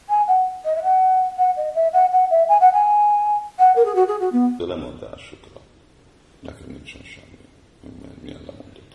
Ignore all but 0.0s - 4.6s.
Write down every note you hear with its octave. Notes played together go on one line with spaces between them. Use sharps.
G#5
F#5
D#5
E5
F#5
F#5
D#5
E5
F#5
F#5
E5
G#5
F#5
G#5
F#5
A#4
G#4
F#4
G#4
F#4
B3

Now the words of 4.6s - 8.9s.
ő lemondásukra. Nekem nincsen semmi. Milyen lemondott